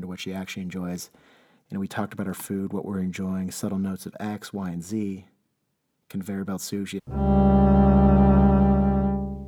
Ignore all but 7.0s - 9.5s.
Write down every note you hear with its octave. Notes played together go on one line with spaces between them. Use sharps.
C#2 G3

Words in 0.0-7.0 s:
into what she actually enjoys. You know, we talked about her food, what we're enjoying, subtle notes of X, Y, and Z, conveyor belt sushi,